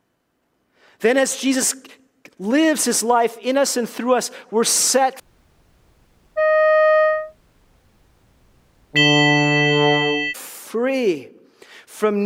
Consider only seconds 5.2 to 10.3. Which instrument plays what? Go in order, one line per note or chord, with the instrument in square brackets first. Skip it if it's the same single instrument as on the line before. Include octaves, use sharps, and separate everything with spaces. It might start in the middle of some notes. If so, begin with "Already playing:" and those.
[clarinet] D#5
[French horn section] D3 [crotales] B6 E7 G7